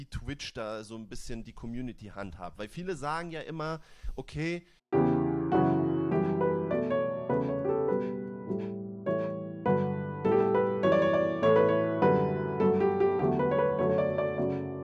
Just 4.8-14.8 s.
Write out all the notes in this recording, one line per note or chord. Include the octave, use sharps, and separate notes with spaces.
E2 C#3 E3 G4
F#2 C#3 E3 F#4
F#2 E3 G3 G4
B4
B2 A3 D5
C#5
E2 C#3 F#3 A3 B4
C#5
G4
A4
B2 G3 B4
A2 G3
A2 E3 G3 C#5
G2 D3 F#3 B4
A2 G3 A4
G4
A4
B4
F#2 E3 G3 C#5
D5
C#5
D5
A2 E3 A3 C#5
B4
C#5
F#2 D3 G3 B4
G2 F#3 A3 A4
G4
G4
E2 D3 F#3 A3 G4
B4
C#5
B4
F#2 D3 A3 C#5
C#5
D5
D5
F#2 C#3 F#3 A3 D5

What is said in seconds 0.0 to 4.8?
Twitch da so ein bisschen die Community handhabt. Weil viele sagen ja immer, okay,